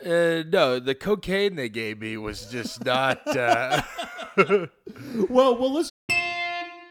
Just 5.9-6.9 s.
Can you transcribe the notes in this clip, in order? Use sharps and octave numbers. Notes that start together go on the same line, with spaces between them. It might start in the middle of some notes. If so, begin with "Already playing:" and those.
F4 E7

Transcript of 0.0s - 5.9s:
uh, no, the cocaine they gave me was just not. Uh, Well, well, let's.